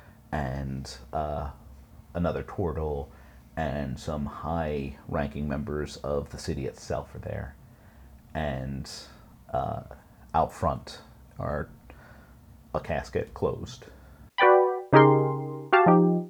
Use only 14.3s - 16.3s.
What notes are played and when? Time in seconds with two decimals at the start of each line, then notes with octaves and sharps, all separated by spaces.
14.38 F#4 B4 D5 G5 B5
14.93 C#3 D#4 G4 G#4 A#4 C6
15.73 F#4 G4 F5 A5
15.86 F3 D#4 G4